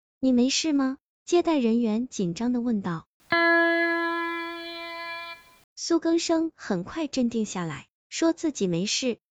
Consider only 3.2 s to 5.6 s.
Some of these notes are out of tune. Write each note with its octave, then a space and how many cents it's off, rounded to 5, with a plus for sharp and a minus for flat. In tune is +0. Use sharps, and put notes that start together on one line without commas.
E4 +35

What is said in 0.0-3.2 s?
你没事吗？”接待人员紧张的问道。